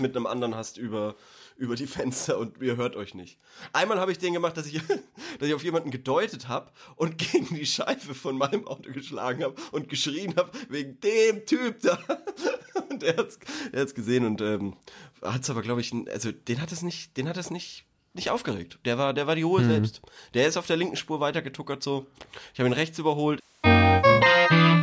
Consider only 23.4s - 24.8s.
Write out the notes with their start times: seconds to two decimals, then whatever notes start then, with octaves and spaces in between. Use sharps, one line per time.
23.64 F#2 A#3 D#4 G5
24.04 C#2 A#2 C#5
24.22 F4 C5 A#5 D#6 G6 C7
24.51 E3 D4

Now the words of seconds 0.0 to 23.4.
mit einem anderen hast über, über die Fenster und ihr hört euch nicht. Einmal habe ich den gemacht, dass ich, dass ich auf jemanden gedeutet habe und gegen die Scheibe von meinem Auto geschlagen habe und geschrien habe, wegen dem Typ da. Und er hat's, er hat's gesehen und ähm, hat's aber, glaube ich, also den hat es nicht, den hat es nicht, nicht aufgeregt. Der war, der war die Ruhe selbst. Der ist auf der linken Spur weitergetuckert so. Ich habe ihn rechts überholt,